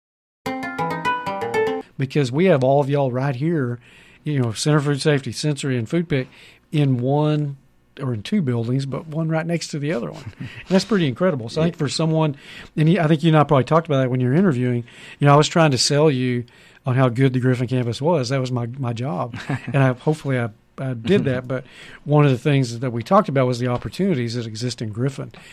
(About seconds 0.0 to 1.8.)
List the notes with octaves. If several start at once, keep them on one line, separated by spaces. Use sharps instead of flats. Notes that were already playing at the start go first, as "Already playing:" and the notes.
C4
F4
E3
D#4
B4
G3
A#2
A4
C4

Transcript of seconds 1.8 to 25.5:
because we have all of y'all right here, you know, Center for Food Safety, Sensory, and FoodPIC in one or in two buildings, but one right next to the other one. And that's pretty incredible. So I think for someone, and I think you and I probably talked about that when you're interviewing. You know, I was trying to sell you on how good the Griffin campus was. That was my my job, and I hopefully I, I did that. But one of the things that we talked about was the opportunities that exist in Griffin,